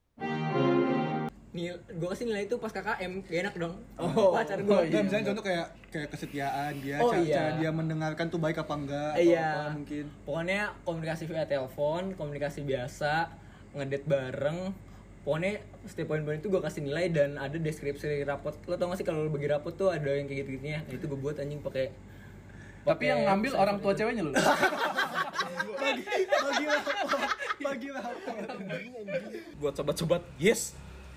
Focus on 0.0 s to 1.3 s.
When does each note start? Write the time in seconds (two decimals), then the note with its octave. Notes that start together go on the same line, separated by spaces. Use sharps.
0.20 D#3 A#3 G4
0.52 C#3 G#3 C4 F4
0.84 D#3 A#3 G4